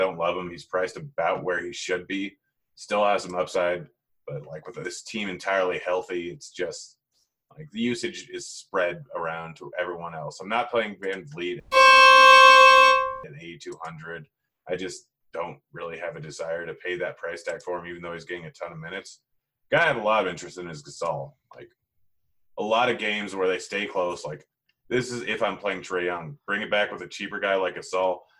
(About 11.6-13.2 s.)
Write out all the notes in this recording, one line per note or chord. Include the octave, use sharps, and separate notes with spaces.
C5 C#6